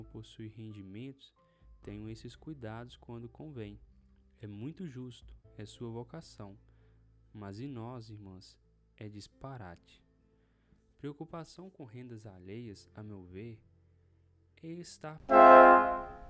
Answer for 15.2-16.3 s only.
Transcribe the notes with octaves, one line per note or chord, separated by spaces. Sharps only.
G#3 C4 F4 C5 E5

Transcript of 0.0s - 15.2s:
possui rendimentos, tenha esses cuidados quando convém. É muito justo, é sua vocação. Mas em nós, irmãs, é disparate. Preocupação com rendas alheias, a meu ver, é estar